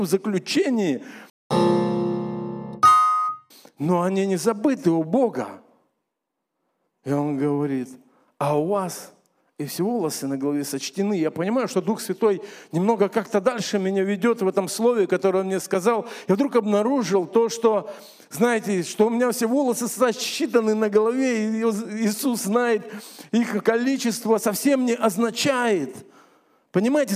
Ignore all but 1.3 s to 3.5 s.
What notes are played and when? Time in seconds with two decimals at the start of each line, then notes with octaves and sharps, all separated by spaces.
1.51 C#2 A#2 F3
2.83 F#5 A#5 C6 D#6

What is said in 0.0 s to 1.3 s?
в заключении,